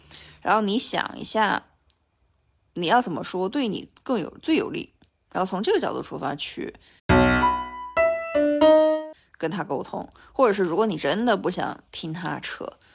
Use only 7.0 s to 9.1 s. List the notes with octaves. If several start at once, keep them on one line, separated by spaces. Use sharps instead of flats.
B1
B5
E5
D4
D#4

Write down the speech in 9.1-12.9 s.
跟他沟通，或者是如果你真的不想听他扯，